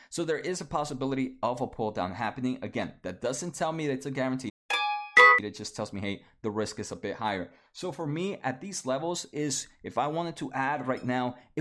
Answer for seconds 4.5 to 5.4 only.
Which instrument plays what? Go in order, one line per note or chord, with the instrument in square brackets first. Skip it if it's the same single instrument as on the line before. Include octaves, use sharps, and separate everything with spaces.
[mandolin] G#5 D6
[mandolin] G#4 B4 C#6 [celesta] B6